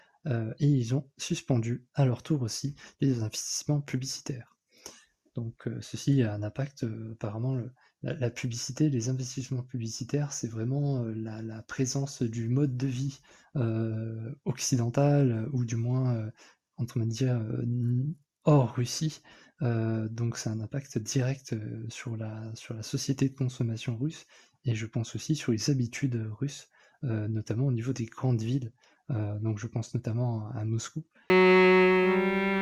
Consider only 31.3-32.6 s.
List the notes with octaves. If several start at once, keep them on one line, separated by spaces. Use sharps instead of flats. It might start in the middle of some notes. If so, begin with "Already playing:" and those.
Already playing: F#3
G3